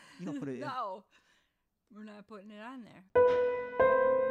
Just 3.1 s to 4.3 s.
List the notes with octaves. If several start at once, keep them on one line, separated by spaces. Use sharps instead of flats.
B4
C5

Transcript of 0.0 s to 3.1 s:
You don't put it. in. no, we're not putting it on there.